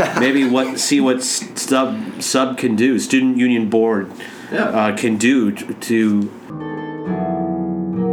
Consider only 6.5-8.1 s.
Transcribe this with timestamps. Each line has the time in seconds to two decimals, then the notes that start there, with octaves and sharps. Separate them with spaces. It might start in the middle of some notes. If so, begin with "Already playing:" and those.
Already playing: D#2 D#3 G#3 B3 D4
6.60 A4
6.69 G#4
6.77 A4
6.98 A4
7.04 F2 D3 F#3 B3 E4 G#4
7.93 A#2 F#3 A#3